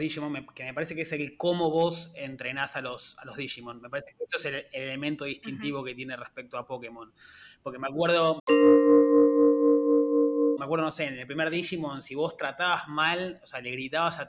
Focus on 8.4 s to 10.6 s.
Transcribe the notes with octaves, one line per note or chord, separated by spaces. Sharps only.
D4 A#4 C5 C6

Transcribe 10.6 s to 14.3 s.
me acuerdo, no sé, en el primer Digimon, si vos tratabas mal, o sea, le gritabas a